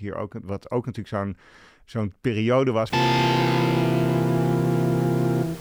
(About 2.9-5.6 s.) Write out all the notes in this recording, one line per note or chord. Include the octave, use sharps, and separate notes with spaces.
C3 E3 A#3 F4 A5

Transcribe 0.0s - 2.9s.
hier ook, wat ook natuurlijk zo'n zo'n periode was